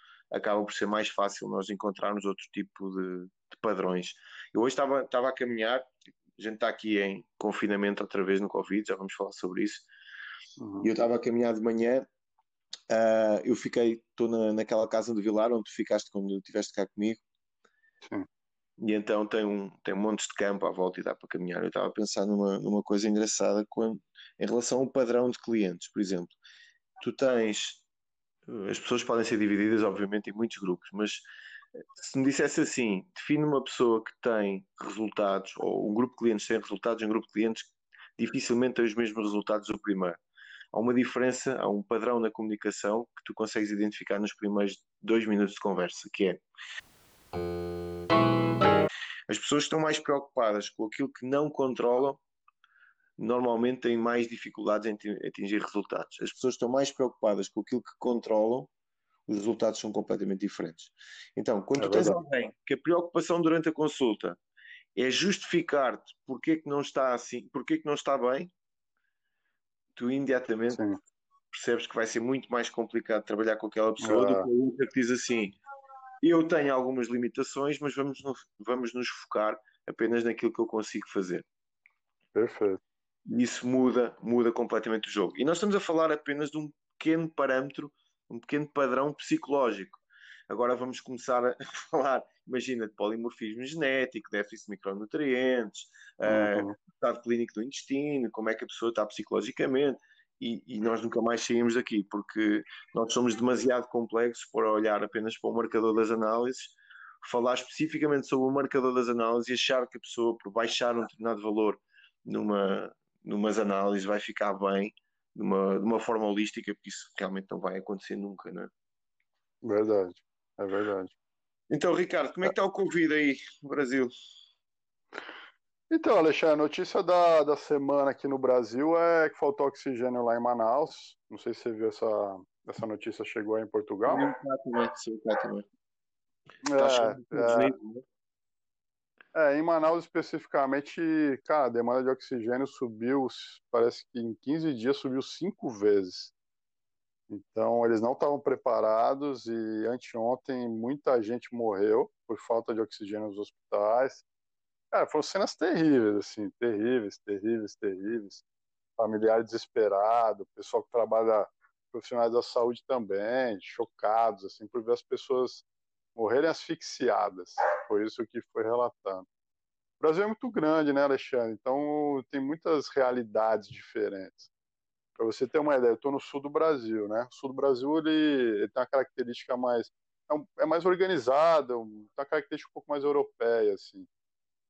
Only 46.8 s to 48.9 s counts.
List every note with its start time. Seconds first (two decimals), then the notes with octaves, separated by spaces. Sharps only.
47.34 F2
48.10 B1 E3 G#3 E5 C6 C#6
48.61 G2 D#3 G3 G#4 A#5 E6